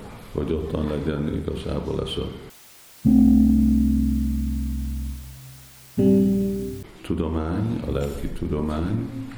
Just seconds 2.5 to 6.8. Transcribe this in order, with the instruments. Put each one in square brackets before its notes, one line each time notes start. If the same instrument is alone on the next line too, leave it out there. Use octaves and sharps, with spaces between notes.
[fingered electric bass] C2 A3 C4 D4
[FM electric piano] A#1 G2 C3 G3